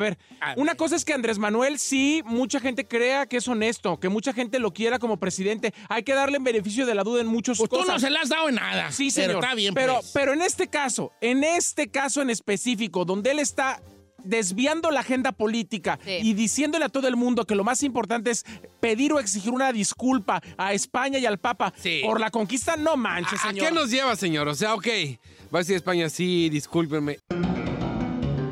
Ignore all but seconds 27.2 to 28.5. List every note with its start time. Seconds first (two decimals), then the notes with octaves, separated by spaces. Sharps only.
27.31 F3
27.43 B1
27.55 A#2
27.66 F1
27.81 A1
28.00 B3
28.22 C#2
28.37 C3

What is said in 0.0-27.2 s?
ver, una cosa es que Andrés Manuel sí, mucha gente crea que es honesto, que mucha gente lo quiera como presidente. Hay que darle en beneficio de la duda en muchos Pues tú no se la has dado en nada. Sí, Pero señor. está bien, Pero, pues. pero en este caso, en este caso en específico, donde él está desviando la agenda política Sí. y diciéndole a todo el mundo que lo más importante es pedir o exigir una disculpa a España y al Papa por la conquista, no manches, ¿A señor. qué nos lleva, señor? O sea, ok, va a decir España, sí, discúlpenme.